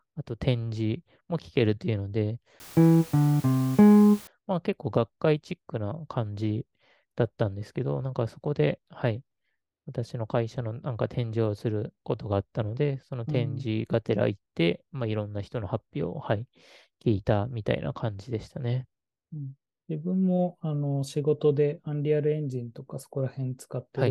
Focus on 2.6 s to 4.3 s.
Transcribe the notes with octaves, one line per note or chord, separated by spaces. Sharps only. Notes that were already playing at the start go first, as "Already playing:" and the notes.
E3
D3
C3
G#3